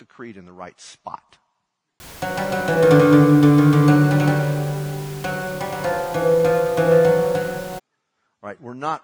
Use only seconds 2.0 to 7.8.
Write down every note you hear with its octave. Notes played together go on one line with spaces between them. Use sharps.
F#3
G3
F#3
E3
D#3
D3
D#3
D3
D3
D#3
D3
F#3
G3
F#3
G3
F#3
G3
F#3
F3
E3
F3
E3
F3
F#3
F#3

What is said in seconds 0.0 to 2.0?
the creed in the right spot.